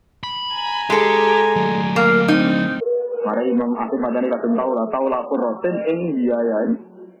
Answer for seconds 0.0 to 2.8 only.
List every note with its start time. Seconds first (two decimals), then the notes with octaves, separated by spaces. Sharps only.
0.23 B5
0.54 G#5 A#5
0.90 G#3 G4 A4
1.56 F#3 A3
1.96 A#3
2.28 C4 D#4